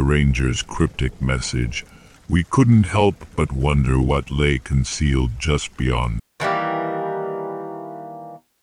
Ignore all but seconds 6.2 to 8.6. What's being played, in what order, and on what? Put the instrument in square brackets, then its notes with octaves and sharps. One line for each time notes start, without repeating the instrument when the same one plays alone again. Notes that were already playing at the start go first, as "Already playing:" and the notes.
[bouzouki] D#3 E3 G3 A#3